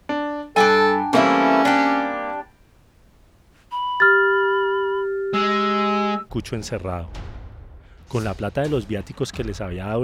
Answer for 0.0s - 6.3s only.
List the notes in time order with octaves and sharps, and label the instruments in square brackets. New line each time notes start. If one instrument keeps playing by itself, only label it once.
[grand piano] D4
[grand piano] G2 [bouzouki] D4 G5 G#5 [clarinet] A4
[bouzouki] E3 A3 E4 [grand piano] G3 A#3 C4 [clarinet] C#4
[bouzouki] D4 G4
[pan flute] B5
[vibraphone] G4 [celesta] F6 A6
[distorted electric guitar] G#3 [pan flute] E6